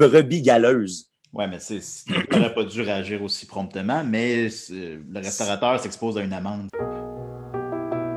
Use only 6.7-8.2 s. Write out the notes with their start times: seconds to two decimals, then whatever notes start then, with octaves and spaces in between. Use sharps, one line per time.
6.73 A#4
6.79 B1 G#4
7.16 B2
7.54 B1 G4
7.72 E4
7.91 B2 E4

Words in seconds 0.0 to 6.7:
brebis galeuse.» Ouais, mais c'est, il n'aurait pas dû réagir aussi promptement, mais c'est- le restaurateur s'expose à une amende